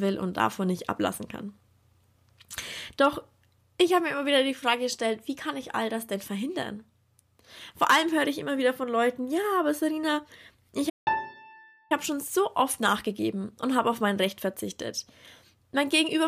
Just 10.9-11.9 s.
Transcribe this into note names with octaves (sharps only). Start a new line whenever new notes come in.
A5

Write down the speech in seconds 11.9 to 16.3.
habe schon so oft nachgegeben und habe auf mein Recht verzichtet. Mein Gegenüber